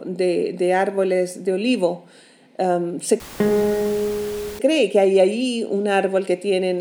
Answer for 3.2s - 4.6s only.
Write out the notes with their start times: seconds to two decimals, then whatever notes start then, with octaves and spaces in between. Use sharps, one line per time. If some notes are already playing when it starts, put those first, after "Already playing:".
3.40 G#3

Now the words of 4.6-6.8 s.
cree que hay ahí un árbol que tienen